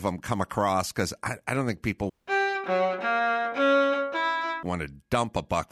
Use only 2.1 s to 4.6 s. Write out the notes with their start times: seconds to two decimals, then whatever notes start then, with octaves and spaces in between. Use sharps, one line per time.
2.28 G4
2.66 F#3
3.01 A#3
3.54 C#4
4.12 E4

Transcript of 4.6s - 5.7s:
want to dump a buck